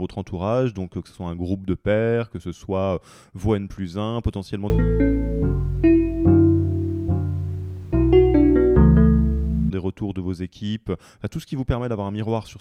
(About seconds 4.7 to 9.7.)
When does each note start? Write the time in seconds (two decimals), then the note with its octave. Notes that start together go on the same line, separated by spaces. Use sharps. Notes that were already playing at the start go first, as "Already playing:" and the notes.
Already playing: A1 A2 E3 A4
4.79 B3
5.00 C#4
5.42 G#1 F#2 C#3 F#3
5.84 E4
6.25 F#2 D3 F#3
7.08 F#2 D3 F#3
7.92 B1 B2 F#3 E4
8.13 F#4
8.34 D4
8.56 B3
8.76 C#2 C#3 E3 A3
8.97 A3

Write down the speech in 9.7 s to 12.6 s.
des retours de vos équipes, tout ce qui vous permet d'avoir un miroir sur